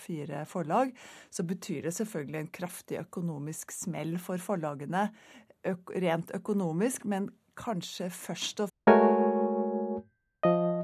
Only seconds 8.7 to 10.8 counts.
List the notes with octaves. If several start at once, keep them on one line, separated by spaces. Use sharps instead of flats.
G#3 A3 F#4 A#4 C#5 G#5
F3 D#5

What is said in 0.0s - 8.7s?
fire forlag, så betyr det selvfølgelig en kraftig økonomisk smell for forlagene rent økonomisk, men kanskje først og